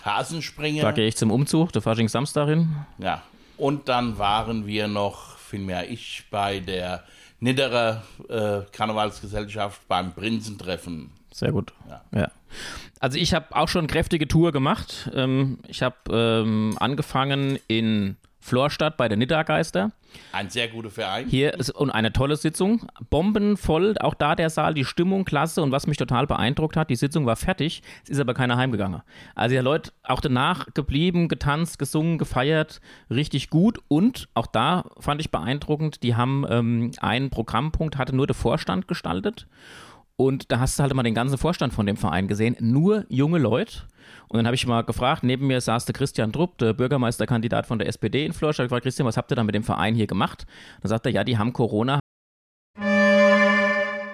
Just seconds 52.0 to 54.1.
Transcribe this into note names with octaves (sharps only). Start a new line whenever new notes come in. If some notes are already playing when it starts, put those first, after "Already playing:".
G#3 D5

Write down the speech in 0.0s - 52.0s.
Hasenspringer. Da gehe ich zum Umzug, der Fasching Samstag hin. Ja, und dann waren wir noch vielmehr ich bei der Nidderer äh, Karnevalsgesellschaft beim Prinzentreffen. Sehr gut. Ja. ja. Also ich habe auch schon kräftige Tour gemacht. Ähm, ich habe ähm, angefangen in Florstadt bei der Niddergeister. Ein sehr guter Verein. Hier ist und eine tolle Sitzung. Bombenvoll, auch da der Saal, die Stimmung klasse und was mich total beeindruckt hat, die Sitzung war fertig, es ist aber keiner heimgegangen. Also die Leute auch danach geblieben, getanzt, gesungen, gefeiert, richtig gut und auch da fand ich beeindruckend, die haben ähm, einen Programmpunkt, hatte nur der Vorstand gestaltet und da hast du halt mal den ganzen Vorstand von dem Verein gesehen. Nur junge Leute. Und dann habe ich mal gefragt, neben mir saß der Christian Drupp, der Bürgermeisterkandidat von der SPD in Florstadt. Ich gefragt, Christian, was habt ihr da mit dem Verein hier gemacht? Dann sagt er, ja, die haben Corona